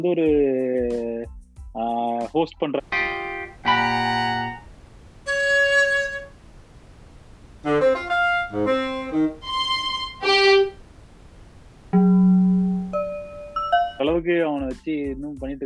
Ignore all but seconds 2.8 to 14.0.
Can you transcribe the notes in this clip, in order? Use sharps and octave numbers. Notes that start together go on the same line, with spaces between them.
F4 G4 D#5
A#2 G4 F#5 G#5 A#5 B5
C#5
D3
C4
F4
F5
G#2
C4
D#3
C6
G4
F#3
D5
E6
F5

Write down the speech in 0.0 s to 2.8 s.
வந்து ஒரு ஹோஸ்ட் பண்ற